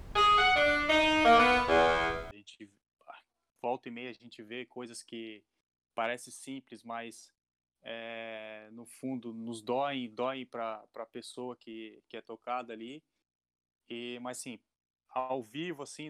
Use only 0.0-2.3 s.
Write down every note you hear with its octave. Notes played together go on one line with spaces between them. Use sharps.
G#4
F#5
D4
D#4
A#3
B3
E2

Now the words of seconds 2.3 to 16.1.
gente volta e meia a gente vê coisas que parecem simples, mas é, no fundo nos doem, doem para a pessoa que, que é tocada ali. E, mas sim, ao vivo assim